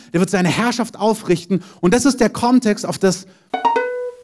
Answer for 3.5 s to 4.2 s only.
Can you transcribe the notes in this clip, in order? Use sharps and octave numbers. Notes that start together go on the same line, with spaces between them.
F#5
A#5
B4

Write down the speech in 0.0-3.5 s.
der wird seine Herrschaft aufrichten. Und das ist der Kontext, auf das